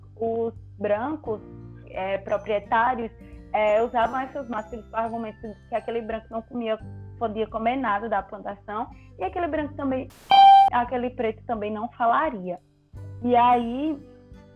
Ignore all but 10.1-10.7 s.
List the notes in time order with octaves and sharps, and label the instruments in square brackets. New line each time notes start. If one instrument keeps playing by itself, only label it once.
[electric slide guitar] G5